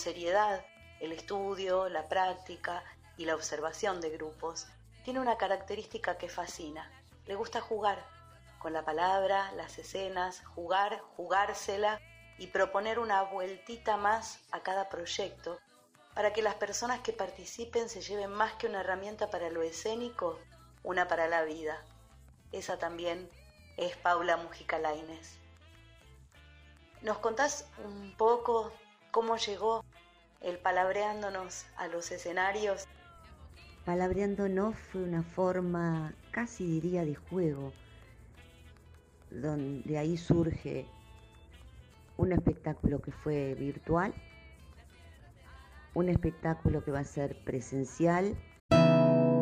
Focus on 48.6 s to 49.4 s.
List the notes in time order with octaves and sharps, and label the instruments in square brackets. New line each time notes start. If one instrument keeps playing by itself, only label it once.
[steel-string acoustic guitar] C#3 E3 B3 D#4 E5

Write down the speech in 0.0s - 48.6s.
seriedad el estudio, la práctica y la observación de grupos, tiene una característica que fascina. Le gusta jugar con la palabra, las escenas, jugar, jugársela y proponer una vueltita más a cada proyecto para que las personas que participen se lleven más que una herramienta para lo escénico, una para la vida. Esa también es Paula Mujica Laines. ¿Nos contás un poco cómo llegó el palabreándonos a los escenarios? Palabreándonos fue una forma, casi diría, de juego, donde ahí surge un espectáculo que fue virtual, un espectáculo que va a ser presencial,